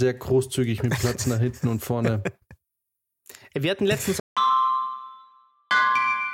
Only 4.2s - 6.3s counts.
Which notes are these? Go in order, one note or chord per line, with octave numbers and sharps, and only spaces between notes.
C6 D6 E6
C6 D6 F#6 G#6 B6 C7
D7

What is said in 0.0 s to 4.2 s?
sehr großzügig mit Platz nach hinten und vorne. Wir hatten letztens